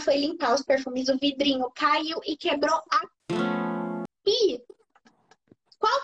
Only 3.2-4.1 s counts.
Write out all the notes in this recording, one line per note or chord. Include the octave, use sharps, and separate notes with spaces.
F3 A3 B3 C#4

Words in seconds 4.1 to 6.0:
pia. Qual